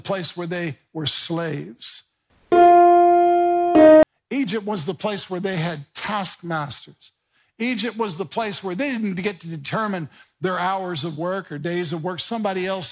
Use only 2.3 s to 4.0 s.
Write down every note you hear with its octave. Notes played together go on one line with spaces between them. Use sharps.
F4
D#4